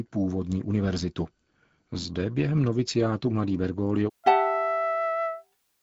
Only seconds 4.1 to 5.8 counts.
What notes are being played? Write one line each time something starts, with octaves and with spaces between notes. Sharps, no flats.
G4 E5 F#5 A5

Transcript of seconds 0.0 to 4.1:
původní univerzitu. Zde během noviciátu mladý Bergoglio